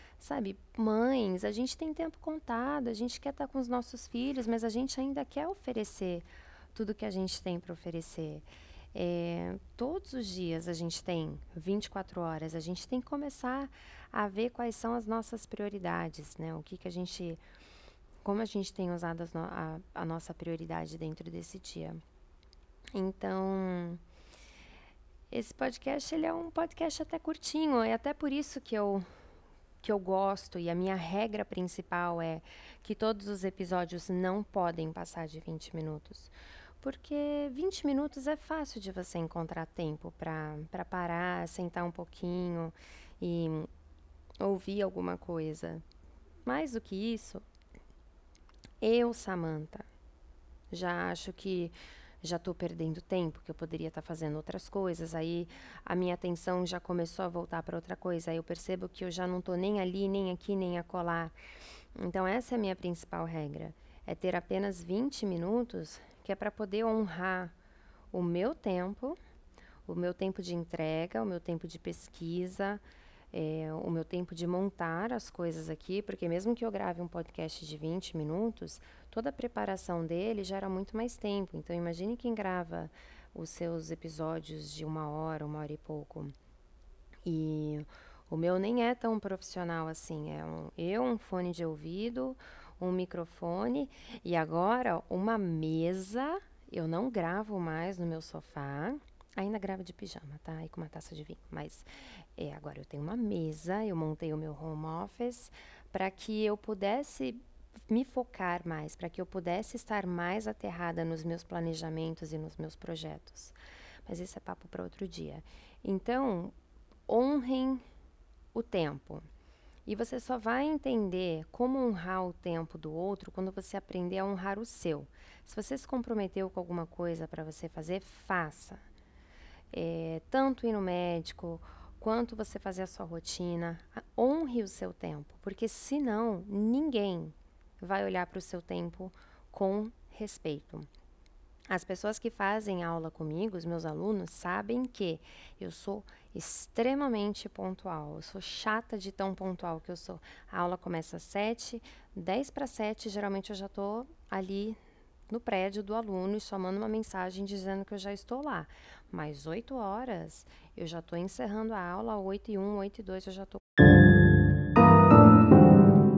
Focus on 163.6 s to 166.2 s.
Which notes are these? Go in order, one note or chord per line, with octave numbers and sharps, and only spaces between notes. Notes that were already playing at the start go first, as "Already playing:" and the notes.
C#2 G2 D3 F3 G#6 A6
G2 E3 A#3 B4 A#5 D#6
F2 A2 D4 E6
G#2 D3 E3 G3 C4 F#4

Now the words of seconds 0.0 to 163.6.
sabe, mães, a gente tem tempo contado, a gente quer estar tá com os nossos filhos, mas a gente ainda quer oferecer tudo que a gente tem para oferecer. É, todos os dias a gente tem 24 horas, a gente tem que começar a ver quais são as nossas prioridades, né? O que, que a gente como a gente tem usado no a, a nossa prioridade dentro desse dia. Então, esse podcast ele é um podcast até curtinho, é até por isso que eu que eu gosto e a minha regra principal é que todos os episódios não podem passar de 20 minutos. Porque 20 minutos é fácil de você encontrar tempo para parar, sentar um pouquinho e ouvir alguma coisa. Mais do que isso, eu, Samantha, já acho que já estou perdendo tempo, que eu poderia estar tá fazendo outras coisas. Aí a minha atenção já começou a voltar para outra coisa. Aí eu percebo que eu já não estou nem ali, nem aqui, nem acolá. Então essa é a minha principal regra, é ter apenas 20 minutos, que é para poder honrar o meu tempo, o meu tempo de entrega, o meu tempo de pesquisa, é, o meu tempo de montar as coisas aqui, porque mesmo que eu grave um podcast de 20 minutos, toda a preparação dele gera muito mais tempo. Então, imagine quem grava os seus episódios de uma hora, uma hora e pouco. E o meu nem é tão profissional assim. É um, eu, um fone de ouvido, um microfone e agora uma mesa. Eu não gravo mais no meu sofá. Ainda gravo de pijama, tá? E com uma taça de vinho. Mas é, agora eu tenho uma mesa, eu montei o meu home office para que eu pudesse me focar mais, para que eu pudesse estar mais aterrada nos meus planejamentos e nos meus projetos. Mas esse é papo para outro dia. Então, honrem o tempo. E você só vai entender como honrar o tempo do outro quando você aprender a honrar o seu. Se você se comprometeu com alguma coisa para você fazer, faça é, tanto ir no médico quanto você fazer a sua rotina, honre o seu tempo, porque senão ninguém vai olhar para o seu tempo com respeito. As pessoas que fazem aula comigo, os meus alunos, sabem que eu sou extremamente pontual. Eu sou chata de tão pontual que eu sou. A aula começa às 7, 10 para 7, geralmente eu já estou ali no prédio do aluno e só mando uma mensagem dizendo que eu já estou lá. Mais 8 horas, eu já estou encerrando a aula, 8 e 1, 8 e 2, eu já estou